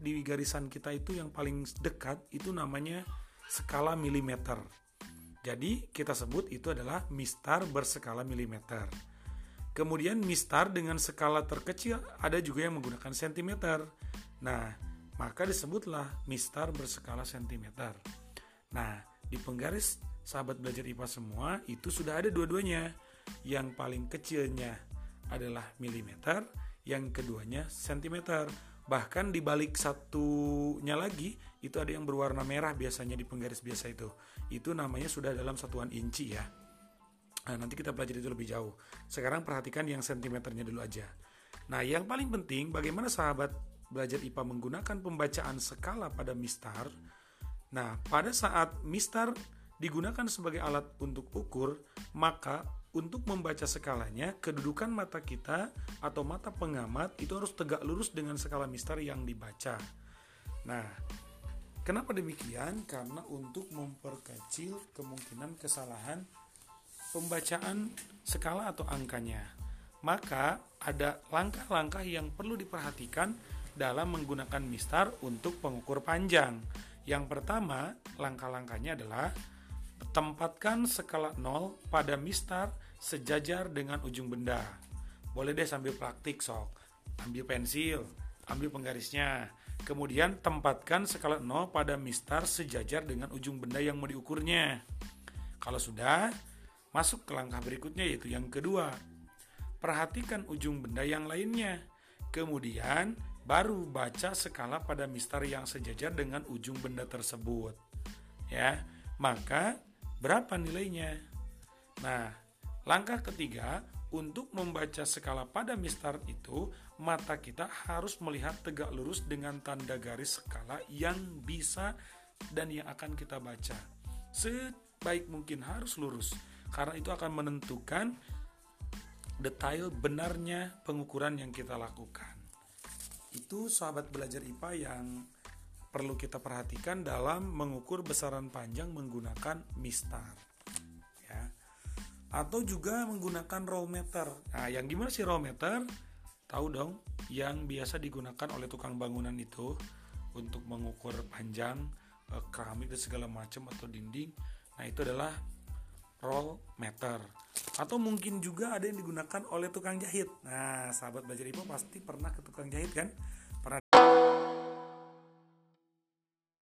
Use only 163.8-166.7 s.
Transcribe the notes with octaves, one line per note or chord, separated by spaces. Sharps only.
E3 F#3 B3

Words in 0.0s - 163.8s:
di garisan kita itu yang paling dekat itu namanya skala milimeter. Jadi kita sebut itu adalah mistar berskala milimeter. Kemudian mistar dengan skala terkecil ada juga yang menggunakan sentimeter. Nah, maka disebutlah mistar berskala sentimeter. Nah, di penggaris sahabat belajar IPA semua itu sudah ada dua-duanya. Yang paling kecilnya adalah milimeter, yang keduanya sentimeter. Bahkan di balik satunya lagi itu ada yang berwarna merah biasanya di penggaris biasa itu. Itu namanya sudah dalam satuan inci ya. Nah, nanti kita pelajari itu lebih jauh. Sekarang perhatikan yang sentimeternya dulu aja. Nah, yang paling penting bagaimana sahabat belajar IPA menggunakan pembacaan skala pada mistar. Nah, pada saat mistar digunakan sebagai alat untuk ukur, maka untuk membaca skalanya, kedudukan mata kita atau mata pengamat itu harus tegak lurus dengan skala mister yang dibaca. Nah, kenapa demikian? Karena untuk memperkecil kemungkinan kesalahan pembacaan skala atau angkanya. Maka ada langkah-langkah yang perlu diperhatikan dalam menggunakan mistar untuk pengukur panjang. Yang pertama, langkah-langkahnya adalah Tempatkan skala 0 pada mistar sejajar dengan ujung benda. Boleh deh sambil praktik sok. Ambil pensil, ambil penggarisnya. Kemudian tempatkan skala 0 pada mistar sejajar dengan ujung benda yang mau diukurnya. Kalau sudah, masuk ke langkah berikutnya yaitu yang kedua. Perhatikan ujung benda yang lainnya. Kemudian baru baca skala pada mistar yang sejajar dengan ujung benda tersebut. Ya, maka berapa nilainya. Nah, langkah ketiga untuk membaca skala pada mistar itu, mata kita harus melihat tegak lurus dengan tanda garis skala yang bisa dan yang akan kita baca. Sebaik mungkin harus lurus, karena itu akan menentukan detail benarnya pengukuran yang kita lakukan. Itu sahabat belajar IPA yang perlu kita perhatikan dalam mengukur besaran panjang menggunakan mistar. Ya. Atau juga menggunakan roll meter. Nah, yang gimana sih roll meter? Tahu dong, yang biasa digunakan oleh tukang bangunan itu untuk mengukur panjang eh, keramik dan segala macam atau dinding. Nah, itu adalah roll meter. Atau mungkin juga ada yang digunakan oleh tukang jahit. Nah, sahabat belajar IPA pasti pernah ke tukang jahit kan? Pernah